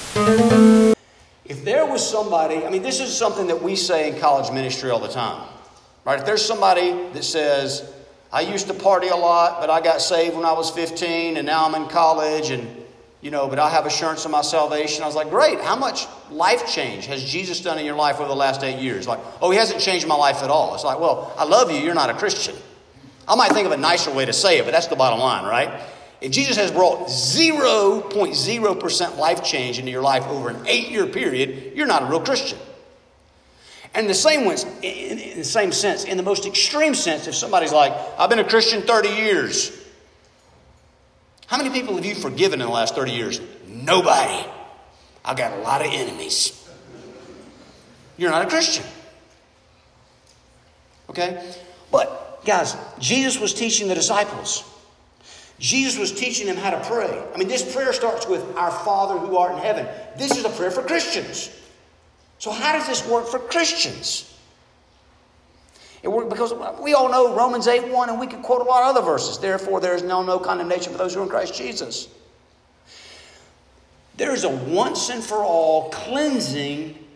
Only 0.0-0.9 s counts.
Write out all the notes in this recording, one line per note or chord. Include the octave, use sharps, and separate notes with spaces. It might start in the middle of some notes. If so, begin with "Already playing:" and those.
G#3
A3
A#3
A3 B3